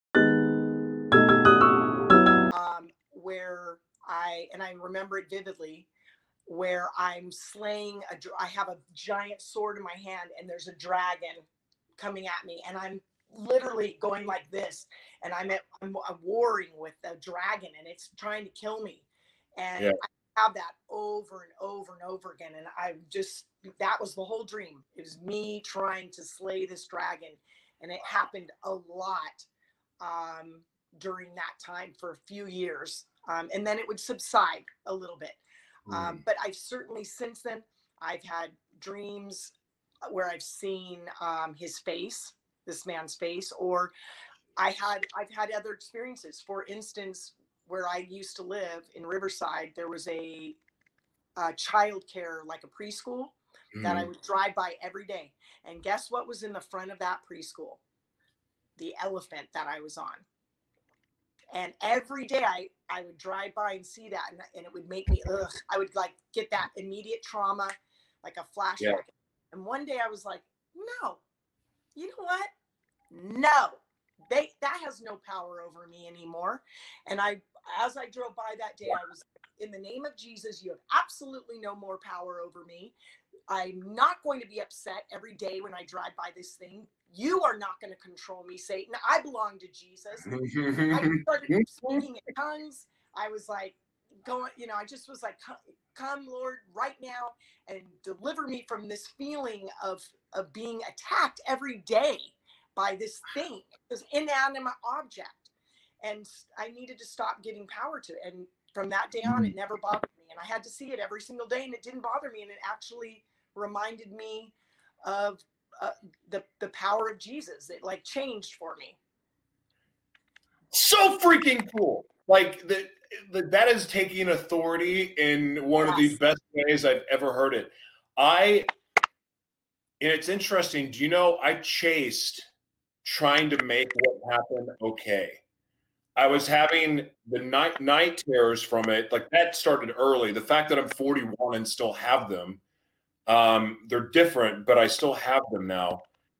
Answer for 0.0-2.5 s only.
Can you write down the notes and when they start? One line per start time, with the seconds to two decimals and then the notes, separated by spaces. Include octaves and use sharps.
0.15 D#3 G#3 B3 D#4 F#6 A6
1.12 B2 A3 D#4 E6 G#6
1.29 E6 G#6
1.45 D#6 F#6
1.61 C#6 E6
2.10 F#3 B3 E4 E6 G#6
2.26 E6 G#6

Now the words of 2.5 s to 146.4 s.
um, where I and I remember it vividly, where I'm slaying a. I have a giant sword in my hand, and there's a dragon coming at me, and I'm literally going like this, and I'm at, I'm, I'm warring with the dragon, and it's trying to kill me, and yeah. I have that over and over and over again, and I just that was the whole dream. It was me trying to slay this dragon and it happened a lot um, during that time for a few years, um, and then it would subside a little bit. Um, mm. but I've certainly since then I've had dreams where I've seen um, his face, this man's face, or I had I've had other experiences. For instance, where I used to live in Riverside, there was a, a child care like a preschool mm. that I mm. would drive by every day. And guess what was in the front of that preschool? The elephant that I was on. And every day I, I would drive by and see that, and, and it would make me, ugh, I would like get that immediate trauma, like a flashback. Yeah. And one day I was like, no, you know what? No, they that has no power over me anymore. And I, as I drove by that day, I was in the name of Jesus, you have absolutely no more power over me. I'm not going to be upset every day when I drive by this thing. You are not going to control me, Satan. I belong to Jesus. I started speaking in tongues. I was like, going, you know, I just was like, come, Lord, right now and deliver me from this feeling of, of being attacked every day by this thing, this inanimate object. And I needed to stop giving power to it. And from that day on, it never bothered me. And I had to see it every single day, and it didn't bother me. And it actually reminded me of uh, the the power of Jesus. It like changed for me. So freaking cool! Like that that is taking authority in one yes. of the best ways I've ever heard it. I and it's interesting. Do you know I chased trying to make what happened okay. I was having the night night terrors from it. Like that started early. The fact that I'm 41 and still have them, um, they're different, but I still have them now.